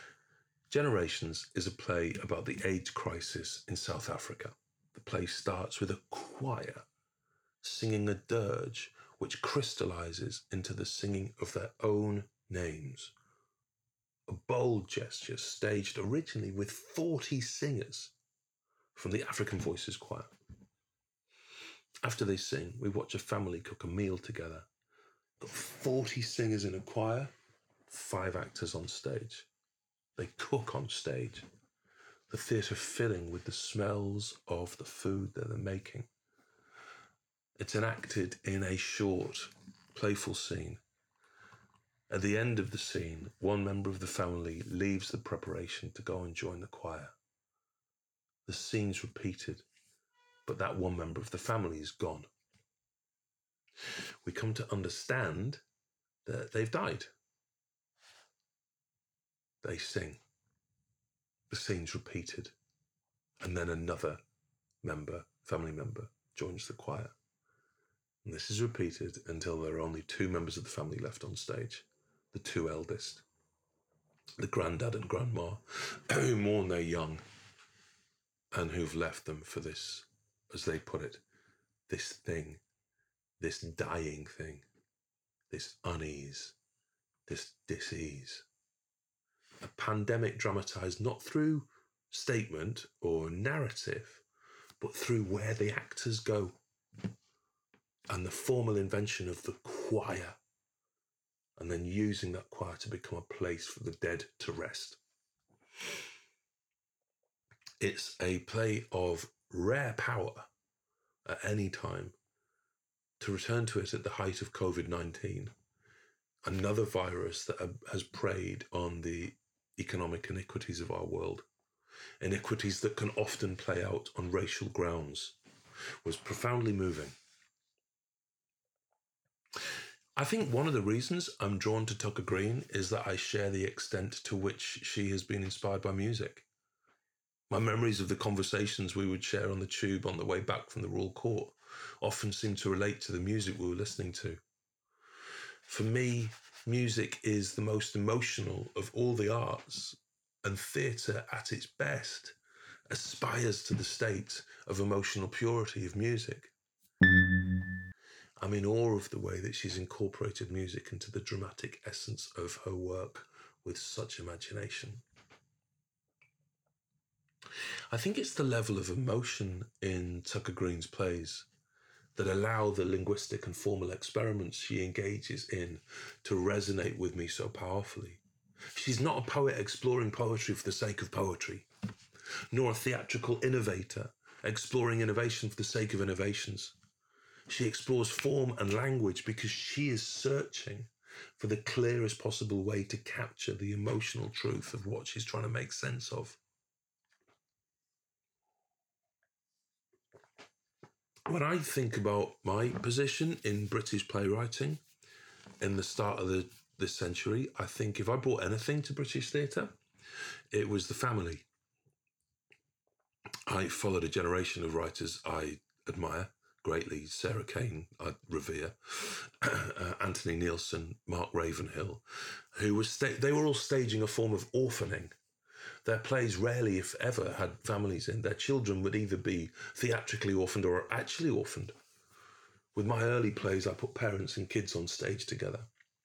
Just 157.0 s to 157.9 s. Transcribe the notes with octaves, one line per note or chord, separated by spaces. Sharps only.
F#2 A6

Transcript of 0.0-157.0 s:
Generations is a play about the AIDS crisis in South Africa. The play starts with a choir singing a dirge which crystallizes into the singing of their own names a bold gesture staged originally with 40 singers from the African Voices Choir. After they sing, we watch a family cook a meal together. Got 40 singers in a choir, five actors on stage. They cook on stage. The theatre filling with the smells of the food that they're making. It's enacted in a short, playful scene at the end of the scene, one member of the family leaves the preparation to go and join the choir. The scene's repeated, but that one member of the family is gone. We come to understand that they've died. They sing. The scene's repeated, and then another member, family member, joins the choir. And this is repeated until there are only two members of the family left on stage the two eldest, the granddad and grandma, who mourn their young and who've left them for this, as they put it, this thing, this dying thing, this unease, this disease. A pandemic dramatized not through statement or narrative, but through where the actors go and the formal invention of the choir and then using that choir to become a place for the dead to rest. It's a play of rare power at any time. To return to it at the height of COVID 19, another virus that uh, has preyed on the economic iniquities of our world, iniquities that can often play out on racial grounds, was profoundly moving. I think one of the reasons I'm drawn to Tucker Green is that I share the extent to which she has been inspired by music. My memories of the conversations we would share on the tube on the way back from the Royal Court often seem to relate to the music we were listening to. For me, music is the most emotional of all the arts, and theatre at its best aspires to the state of emotional purity of music.